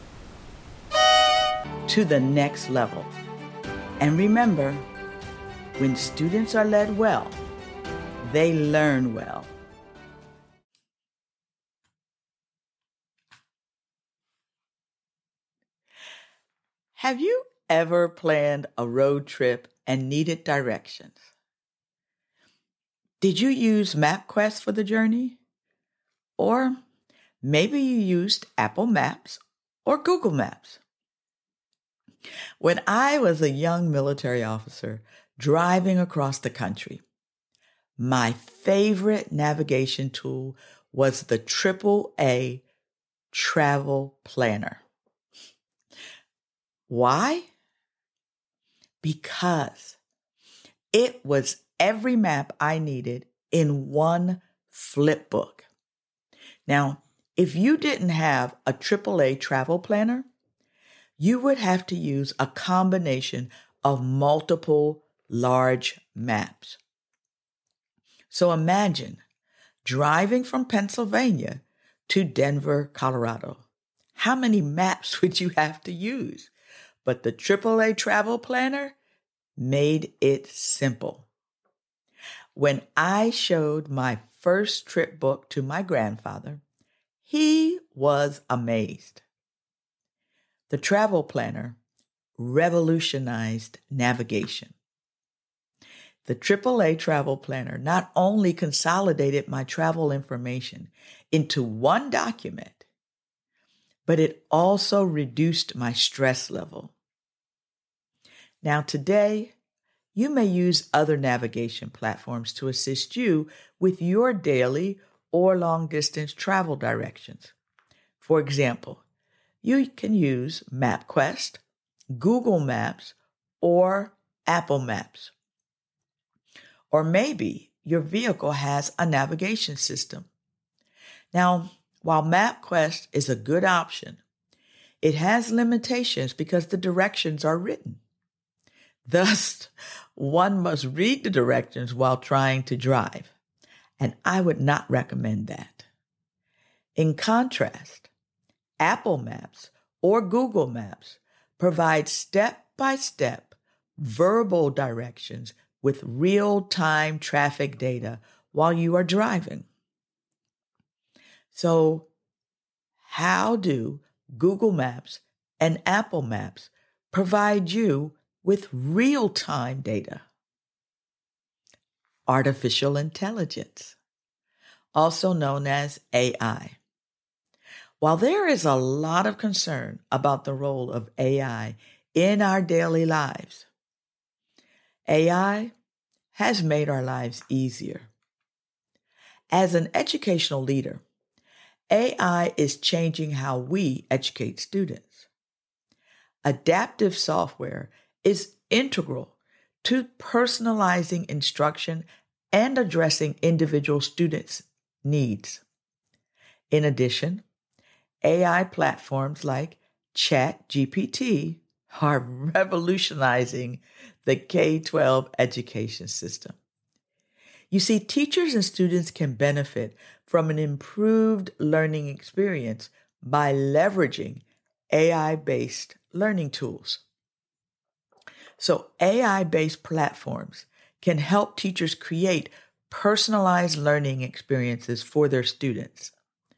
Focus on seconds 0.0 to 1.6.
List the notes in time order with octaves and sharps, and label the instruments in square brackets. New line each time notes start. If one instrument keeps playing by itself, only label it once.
[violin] D#5 F#5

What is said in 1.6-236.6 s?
to the next level. And remember, when students are led well, they learn well. Have you ever planned a road trip and needed directions? Did you use MapQuest for the journey? Or maybe you used Apple Maps or Google Maps. When I was a young military officer driving across the country, my favorite navigation tool was the AAA Travel Planner. Why? Because it was every map I needed in one flip book. Now, if you didn't have a AAA travel planner, you would have to use a combination of multiple large maps. So imagine driving from Pennsylvania to Denver, Colorado. How many maps would you have to use? But the AAA travel planner made it simple. When I showed my first trip book to my grandfather, he was amazed. The travel planner revolutionized navigation. The AAA travel planner not only consolidated my travel information into one document, but it also reduced my stress level. Now, today, you may use other navigation platforms to assist you with your daily or long distance travel directions. For example, you can use MapQuest, Google Maps, or Apple Maps. Or maybe your vehicle has a navigation system. Now, while MapQuest is a good option, it has limitations because the directions are written. Thus, one must read the directions while trying to drive. And I would not recommend that. In contrast, Apple Maps or Google Maps provide step by step verbal directions with real time traffic data while you are driving. So, how do Google Maps and Apple Maps provide you with real time data. Artificial intelligence, also known as AI. While there is a lot of concern about the role of AI in our daily lives, AI has made our lives easier. As an educational leader, AI is changing how we educate students. Adaptive software is integral to personalizing instruction and addressing individual students' needs. In addition, AI platforms like ChatGPT are revolutionizing the K 12 education system. You see, teachers and students can benefit from an improved learning experience by leveraging AI based learning tools. So AI based platforms can help teachers create personalized learning experiences for their students.